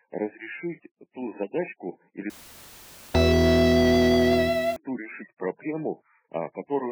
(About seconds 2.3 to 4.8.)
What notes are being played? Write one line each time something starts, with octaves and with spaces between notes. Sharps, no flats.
E2 B2 E5